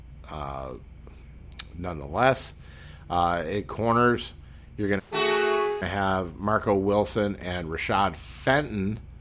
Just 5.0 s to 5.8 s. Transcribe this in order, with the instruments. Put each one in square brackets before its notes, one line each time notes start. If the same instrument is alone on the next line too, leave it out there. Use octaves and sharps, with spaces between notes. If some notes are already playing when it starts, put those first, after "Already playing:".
[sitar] A3 F#4 [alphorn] G#4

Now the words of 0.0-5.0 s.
uh, nonetheless. Uh, at corners, you're going